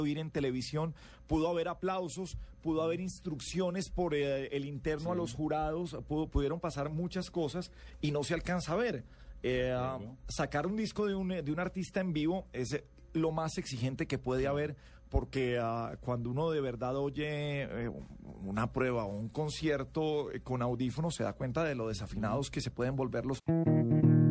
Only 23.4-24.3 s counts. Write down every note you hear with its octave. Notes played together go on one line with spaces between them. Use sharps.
E3
A#2 D#3
D#3
A#2 D#3